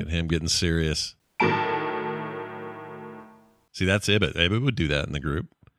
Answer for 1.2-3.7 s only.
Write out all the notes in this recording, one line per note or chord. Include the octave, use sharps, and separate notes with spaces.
A2 D#3 F#3 A3 A5 D7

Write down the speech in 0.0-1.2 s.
Look at him getting serious.